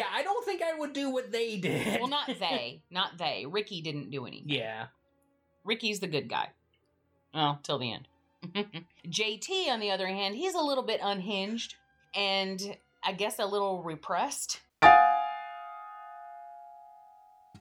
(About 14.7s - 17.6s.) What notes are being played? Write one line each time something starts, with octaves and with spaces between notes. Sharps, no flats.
F5 F#5 G#5 D#6 A6 D7